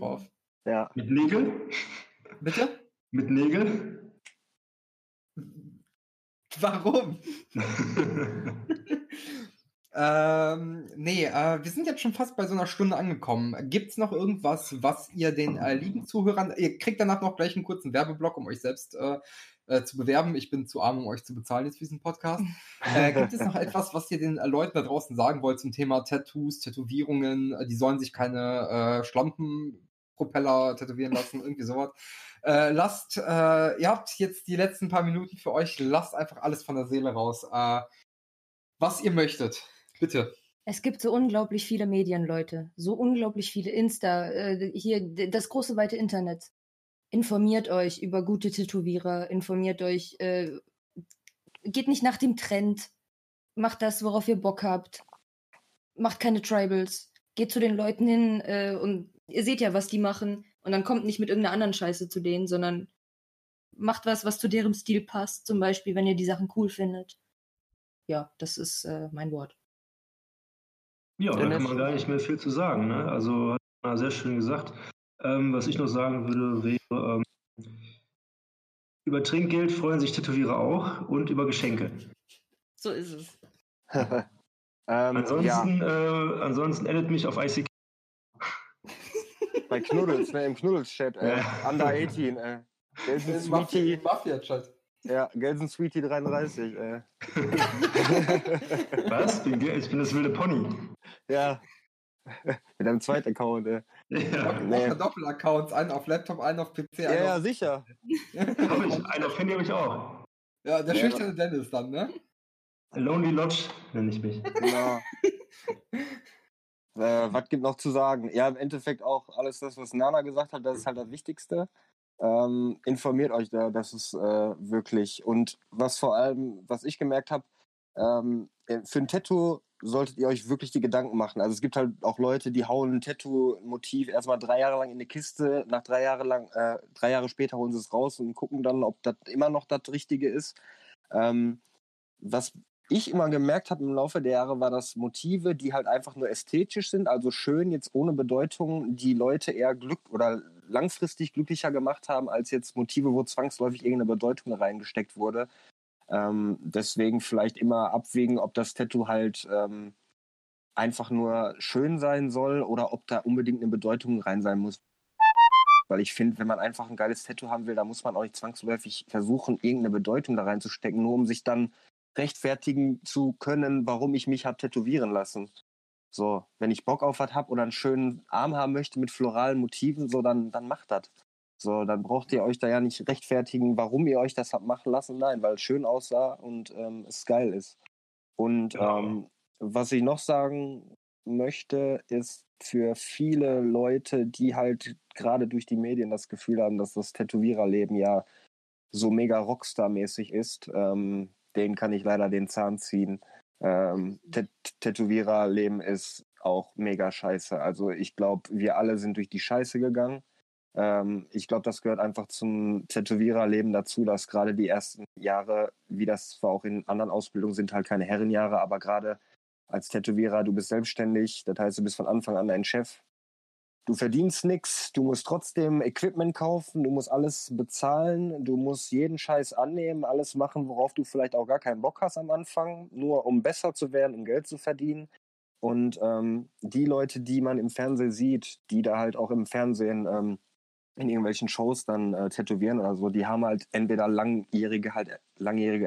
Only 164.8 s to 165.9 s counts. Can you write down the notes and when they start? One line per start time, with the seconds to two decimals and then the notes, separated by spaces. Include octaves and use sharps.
165.20 A5
165.36 A#5
165.52 C6
165.67 D6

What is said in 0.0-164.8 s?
drauf. Ja. Mit Nägel? Bitte? Mit Nägel? Warum? Ähm, nee, äh, wir sind jetzt schon fast bei so einer Stunde angekommen. Gibt's noch irgendwas, was ihr den äh, lieben Zuhörern, ihr kriegt danach noch gleich einen kurzen Werbeblock, um euch selbst äh, äh, zu bewerben. Ich bin zu arm, um euch zu bezahlen jetzt für diesen Podcast. Äh, gibt es noch etwas, was ihr den äh, Leuten da draußen sagen wollt zum Thema Tattoos, Tätowierungen? Äh, die sollen sich keine äh, Schlampenpropeller tätowieren lassen, irgendwie sowas. Äh, lasst, äh, ihr habt jetzt die letzten paar Minuten für euch, lasst einfach alles von der Seele raus. Äh, was ihr möchtet. Bitte. Es gibt so unglaublich viele Medien, Leute. So unglaublich viele Insta, äh, hier das große weite Internet. Informiert euch über gute Tätowierer, informiert euch, äh, geht nicht nach dem Trend, macht das, worauf ihr Bock habt, macht keine Tribals, geht zu den Leuten hin äh, und ihr seht ja, was die machen und dann kommt nicht mit irgendeiner anderen Scheiße zu denen, sondern macht was, was zu deren Stil passt, zum Beispiel, wenn ihr die Sachen cool findet. Ja, das ist äh, mein Wort. Ja, da kann man gar nicht mehr viel zu sagen. Ne? Also hat man sehr schön gesagt. Ähm, was ich noch sagen würde, wäre, ähm, über Trinkgeld freuen sich Tätowierer auch und über Geschenke. So ist es. ähm, ansonsten, ja. äh, ansonsten edit mich auf ICQ. Bei Knuddels, ne, im Knuddels-Chat, äh, ja. Under 18, äh. Das ist Mafia-Chat. Ja, Gelsen Sweetie 33, äh. Was? Ich bin das wilde Pony. Ja. Mit einem zweiten Account, ey. Ja. Nee. Doppelaccounts, einen auf Laptop, einen auf PC. Ja, ja, sicher. hab ich, einen auf Handy habe ich auch. Ja, der ja, schüchterne Dennis dann, ne? Lonely Lodge nenne ich mich. Genau. äh, was gibt noch zu sagen? Ja, im Endeffekt auch alles das, was Nana gesagt hat, das ist halt das Wichtigste. Ähm, informiert euch da, das ist äh, wirklich. Und was vor allem, was ich gemerkt habe, ähm, äh, für ein Tattoo solltet ihr euch wirklich die Gedanken machen. Also es gibt halt auch Leute, die hauen ein Tattoo-Motiv erstmal drei Jahre lang in eine Kiste, nach drei Jahre lang, äh, drei Jahre später holen sie es raus und gucken dann, ob das immer noch das Richtige ist. Ähm, was ich immer gemerkt habe im Laufe der Jahre, war das Motive, die halt einfach nur ästhetisch sind, also schön, jetzt ohne Bedeutung, die Leute eher glück oder langfristig glücklicher gemacht haben, als jetzt Motive, wo zwangsläufig irgendeine Bedeutung reingesteckt wurde. Ähm, deswegen vielleicht immer abwägen, ob das Tattoo halt ähm, einfach nur schön sein soll oder ob da unbedingt eine Bedeutung rein sein muss.